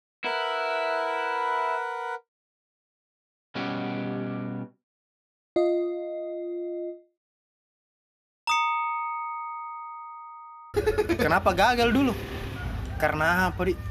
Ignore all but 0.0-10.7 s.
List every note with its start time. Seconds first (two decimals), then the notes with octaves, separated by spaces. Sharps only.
0.24 E4 A#4 B4 F#5
3.55 B2 G3 C#4 F#4 G4
5.56 F4 D#5
8.47 A#5 D#6 C#7